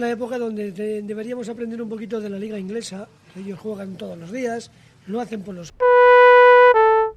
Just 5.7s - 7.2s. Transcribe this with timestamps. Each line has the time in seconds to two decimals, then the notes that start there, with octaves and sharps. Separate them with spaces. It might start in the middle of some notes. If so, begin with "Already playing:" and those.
5.82 B4
6.74 A4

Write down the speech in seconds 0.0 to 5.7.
la época donde te, deberíamos aprender un poquito de la liga inglesa. Ellos juegan todos los días, lo hacen por los